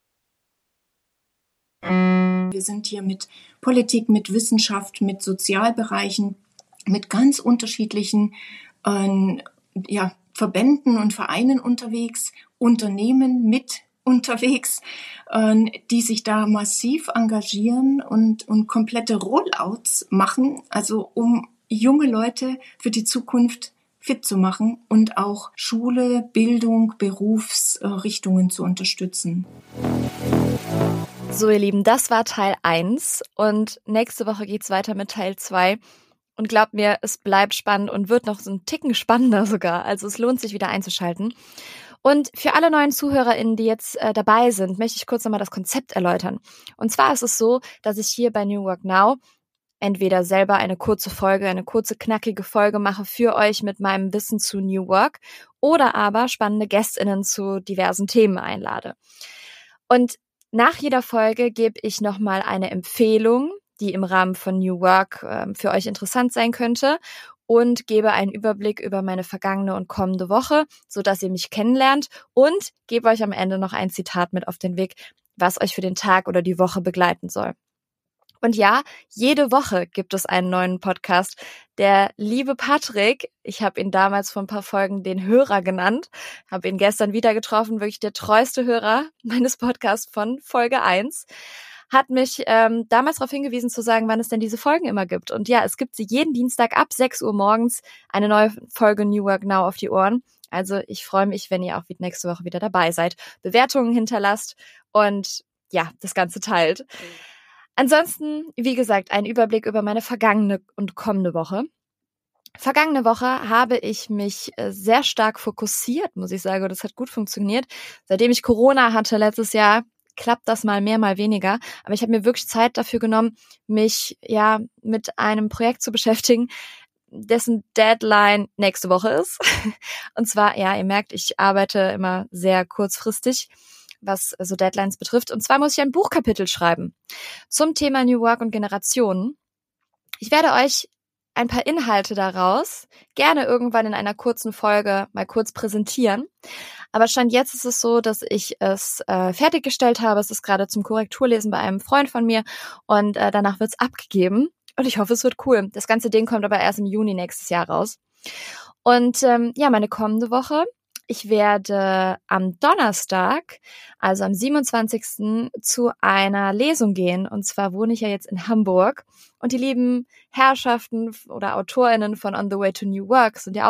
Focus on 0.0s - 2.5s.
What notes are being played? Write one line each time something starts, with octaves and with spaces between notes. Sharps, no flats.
F#3